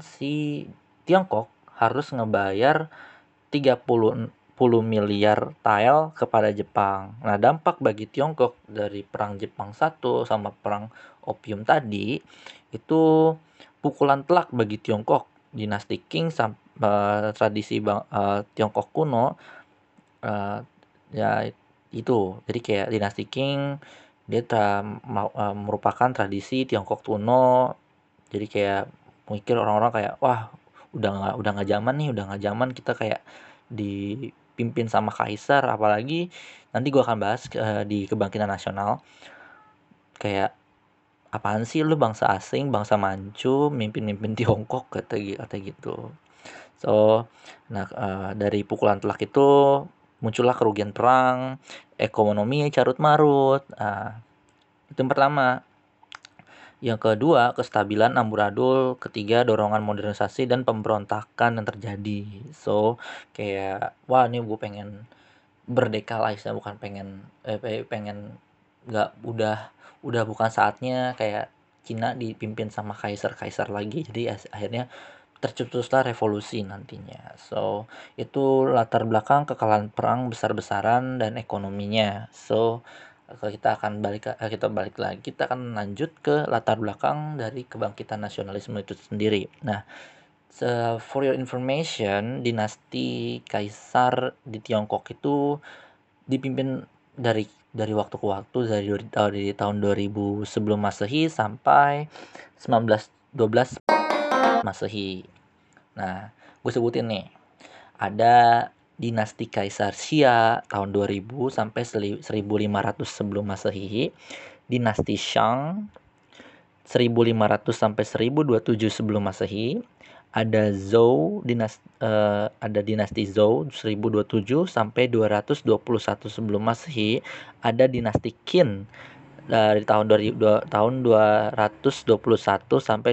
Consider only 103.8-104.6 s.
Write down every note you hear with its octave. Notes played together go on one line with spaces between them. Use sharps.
D#4
D4
C4
A#3